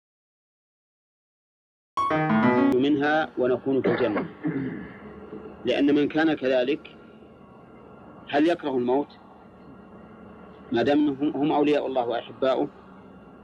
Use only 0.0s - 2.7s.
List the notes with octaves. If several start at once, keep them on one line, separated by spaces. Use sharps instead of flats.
C#6
D#3
A2
B2
C#4